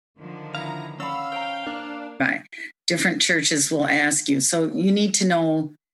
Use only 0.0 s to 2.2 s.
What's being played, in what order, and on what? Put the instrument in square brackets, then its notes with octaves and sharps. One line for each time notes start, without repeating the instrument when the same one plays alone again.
[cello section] D3 D#3 F3
[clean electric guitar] B3 E4 F5 [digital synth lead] A#5
[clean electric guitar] C#4 [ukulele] D5 F#5 B5 [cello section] F5 [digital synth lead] E6
[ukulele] C5 A#5 [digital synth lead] G5
[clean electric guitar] A#3 [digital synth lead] D4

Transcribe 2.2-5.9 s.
I, different churches will ask you. So you need to know